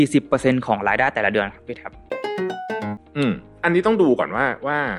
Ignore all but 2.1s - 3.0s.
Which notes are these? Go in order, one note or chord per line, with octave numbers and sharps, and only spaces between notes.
C5
G#4
F#3
F#5
A3
G#2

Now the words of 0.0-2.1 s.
40%ของรายได้แต่ละเดือนครับพี่แท็บ